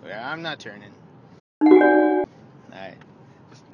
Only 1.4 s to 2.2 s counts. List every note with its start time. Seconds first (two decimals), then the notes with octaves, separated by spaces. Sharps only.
1.61 D#4
1.66 F#5
1.71 F#4
1.76 G#5
1.81 D5